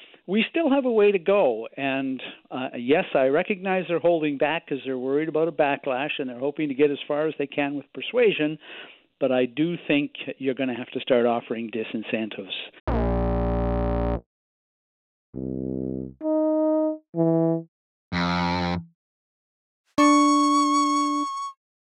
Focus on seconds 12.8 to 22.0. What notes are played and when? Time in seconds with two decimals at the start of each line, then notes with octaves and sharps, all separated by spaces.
12.87 A#1
15.34 C2
16.23 D#4
17.15 E3
18.13 F2
19.98 D4 C#6